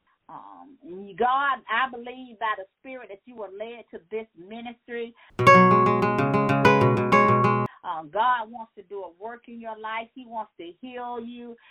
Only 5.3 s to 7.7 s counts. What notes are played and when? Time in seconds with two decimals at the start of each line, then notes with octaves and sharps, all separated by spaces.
5.39 B2
5.47 C#5
5.54 F#3
5.71 G#3
5.86 G#3
6.02 G#3
6.18 C#3
6.34 G#3
6.49 C#3
6.65 G#3 B4
6.81 B2
6.97 B2
7.12 G#3 C#5
7.28 B2
7.44 G#3